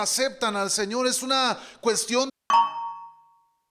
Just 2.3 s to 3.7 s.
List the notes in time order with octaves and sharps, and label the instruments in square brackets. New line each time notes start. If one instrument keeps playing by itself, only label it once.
[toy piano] A#5 C#6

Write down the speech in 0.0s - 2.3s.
aceptan al Señor. Es una cuestión